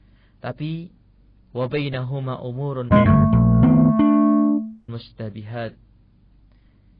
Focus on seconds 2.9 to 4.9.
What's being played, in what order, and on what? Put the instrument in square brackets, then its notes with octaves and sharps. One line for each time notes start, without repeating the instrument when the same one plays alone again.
[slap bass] E2 A#2 [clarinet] G#3
[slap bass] G1 F#2 [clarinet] A3
[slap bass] A#1
D#3 B3 C4
D4